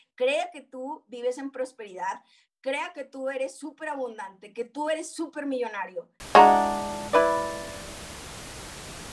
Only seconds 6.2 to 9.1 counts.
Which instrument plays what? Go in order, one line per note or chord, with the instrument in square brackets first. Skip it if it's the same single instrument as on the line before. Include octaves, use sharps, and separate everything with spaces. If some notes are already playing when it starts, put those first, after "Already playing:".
[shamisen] G#3 F#4 [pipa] D4 E4 A#5
[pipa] E4 B4 D5